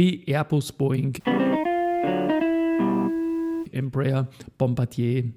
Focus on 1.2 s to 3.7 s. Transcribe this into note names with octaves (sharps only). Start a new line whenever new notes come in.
C#3 E3 G3 B3
C4
D#4
F4
D3 F#3
D#4
E4
B2 G3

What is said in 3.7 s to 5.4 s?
Embraer, Bombardier,